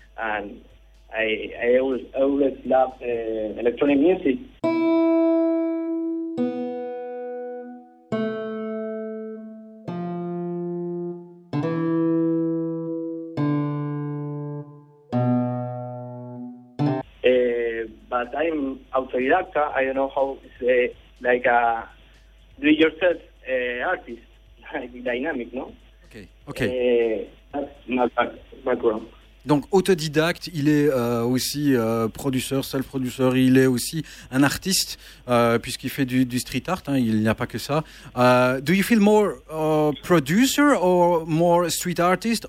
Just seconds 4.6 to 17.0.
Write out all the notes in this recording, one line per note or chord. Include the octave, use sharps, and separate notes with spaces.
E4
B3
A3
F3
D3
E3
D3
B2
D3
C3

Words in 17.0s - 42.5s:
Uh, but I'm autodidacta. I don't know how uh, like a do-it-yourself uh, artist, like dynamic, no? Uh, that's my background. Donc autodidacte, il est euh, aussi euh, producteur, self-producer, il est aussi un artiste euh, puisqu'il fait du, du street art, hein, il n'y a pas que ça. Euh, do you feel more uh, producer or more street artist